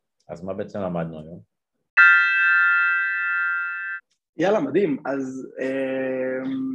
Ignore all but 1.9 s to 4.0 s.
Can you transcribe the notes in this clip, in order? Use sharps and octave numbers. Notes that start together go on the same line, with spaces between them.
F6 G6 A6 B6 E7